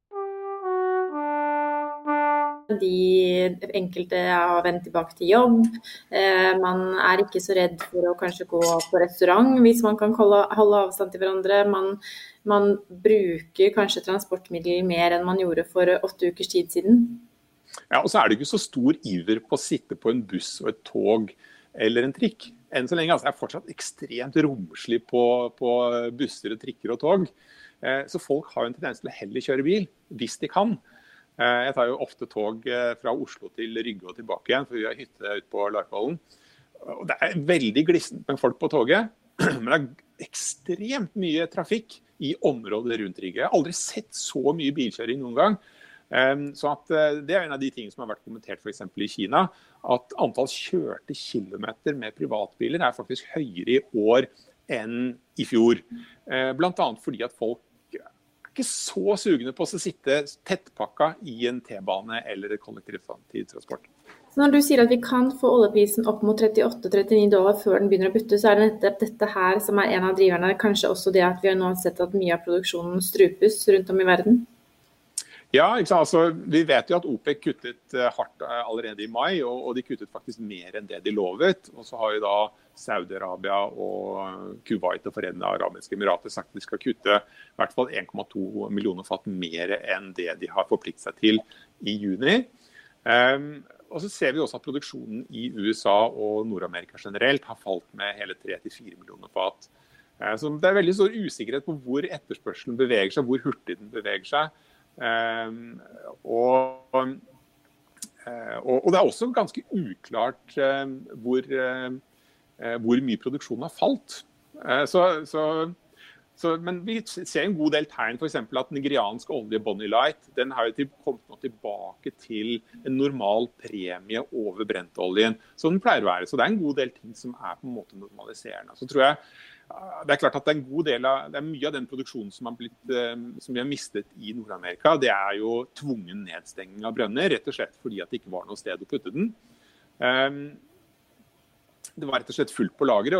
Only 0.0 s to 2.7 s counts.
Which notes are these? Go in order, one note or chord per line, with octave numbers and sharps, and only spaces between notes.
G4
F#4
D4
D4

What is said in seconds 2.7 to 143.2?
De enkelte har vendt tilbake til jobb. Eh, man er ikke så redd for å kanskje gå på restaurant hvis man kan holde, holde avstand til hverandre. Man, man, bruker kanskje transportmidler mer enn man gjorde for åtte ukers tid siden. Ja, og så er det ikke så stor iver på å sitte på en buss og et tog eller en trikk. Enn så lenge altså, jeg er jeg fortsatt ekstremt romslig på, på busser, trikker og tog. Eh, så folk har en tendens til å heller kjøre bil, hvis de kan. Eh, jeg tar jo ofte tog eh, fra Oslo til Rygge og tilbake igjen, for vi har hytte ute på Larkollen. Det er veldig glissent med folk på toget, men det er ekstremt mye trafikk i området rundt Rygge. Jeg har aldri sett så mye bilkjøring noen gang. Så at eh, Det er en av de tingene som har vært kommentert f.eks. i Kina. At antall kjørte kilometer med privatbiler er faktisk høyere i år enn i fjor. Bl.a. fordi at folk ikke så sugne på å sitte tettpakka i en T-bane eller kollektivtransport. Så når du sier at vi kan få oljeprisen opp mot 38-39 dollar før den begynner å butte, så er det nettopp dette her som er en av driverne. Kanskje også det at vi har nå sett at mye av produksjonen strupes rundt om i verden? Ja, altså, Vi vet jo at OPEC kuttet eh, hardt eh, allerede i mai, og, de kuttet faktisk mer enn det de lovet. Og så har jo da Saudi-Arabia og Kuwait og Forenede arabiske emirater sagt at de skal kutte i hvert fall 1,2 millioner fat mer enn det de har forpliktet seg til i juni. Um, og så ser vi også at produksjonen i USA og Nord-Amerika generelt har falt med hele 3-4 millioner fat. Uh, så det er veldig stor usikkerhet på hvor etterspørselen beveger seg, hvor hurtig den beveger seg. Ehm, og, eh, og, og, det er også ganske uklart ehm, hvor, eh, hvor mye produksjonen har falt. Eh, så, så, så, men vi ser en god del tegn, f.eks. at nigeriansk olje Bonnie Light den har jo kommet tilbake til en normal premie over brentoljen, som den pleier å være. Så det er en god del ting som er på en måte normaliserende. Så tror jeg det er klart at det er, en god del av, det er mye av den produksjonen som, blitt, eh, som vi har mistet i Nord-Amerika, det er jo tvungen nedstenging av brønner. Rett og slett fordi at det ikke var noe sted å putte den. Ehm, det var rett og slett fullt på lageret.